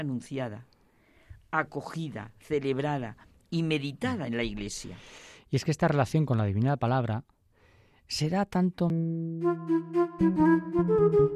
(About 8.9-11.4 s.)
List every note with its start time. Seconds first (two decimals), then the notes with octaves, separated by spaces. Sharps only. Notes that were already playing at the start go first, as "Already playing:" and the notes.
Already playing: E3
9.42 F4
9.68 E4
9.94 F4
10.20 F#3 E4
10.36 F3 D#4
10.46 E4
10.73 F4
10.78 F3
10.88 A4
10.98 E3 G#4
11.12 G#4
11.19 D3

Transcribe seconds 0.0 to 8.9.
anunciada, acogida, celebrada y meditada en la Iglesia. Y es que esta relación con la divina palabra será tanto